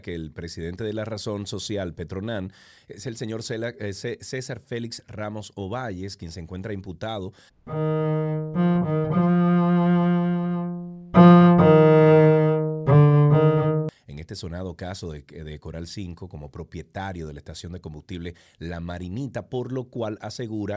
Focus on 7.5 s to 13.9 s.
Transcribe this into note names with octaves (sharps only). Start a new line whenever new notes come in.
D#3
F3
D#3
F3
F3
D#3
D3
D#3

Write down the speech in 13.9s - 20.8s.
en este sonado caso de, de Coral 5 como propietario de la estación de combustible La Marinita, por lo cual asegura